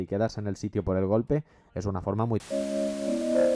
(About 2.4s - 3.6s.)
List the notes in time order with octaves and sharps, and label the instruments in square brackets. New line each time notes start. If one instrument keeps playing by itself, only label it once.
[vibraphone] G#3 C#4 F4 C#5 D#5
B3 E4 D5
D#5
C5 D5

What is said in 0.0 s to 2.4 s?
y quedarse en el sitio por el golpe es una forma muy